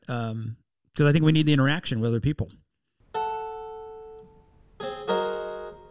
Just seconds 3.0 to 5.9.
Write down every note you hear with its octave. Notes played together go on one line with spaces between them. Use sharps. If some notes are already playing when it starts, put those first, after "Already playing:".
A4 F#5
C4 G#4
F#4 G#4 A#4 C5 D#5